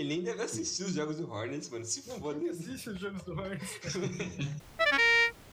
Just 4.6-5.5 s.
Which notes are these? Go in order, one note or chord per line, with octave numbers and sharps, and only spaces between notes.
E5
D5
C#4
A#4